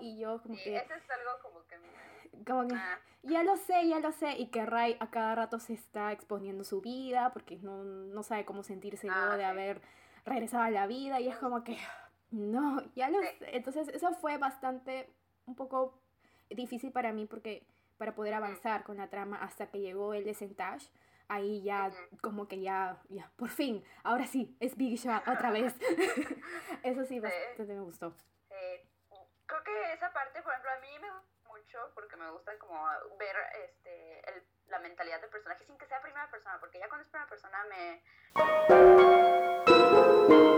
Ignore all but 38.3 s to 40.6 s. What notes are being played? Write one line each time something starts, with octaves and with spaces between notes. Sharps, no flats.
D#5 A#5 C#6
F#4 C5 D5 F5 G5
F5 C#6
F4 A#4 B4 E6
G#4 A4 C5
D#4 F4 A#4 C6 C#6